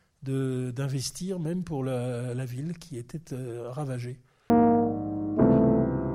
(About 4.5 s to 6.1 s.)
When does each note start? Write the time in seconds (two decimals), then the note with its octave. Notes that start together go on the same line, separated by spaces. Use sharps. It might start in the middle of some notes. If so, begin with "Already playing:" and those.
Already playing: A#1 G#2 D#3 G3 A#3
5.38 C#2 C3 E3 G3 A3 C4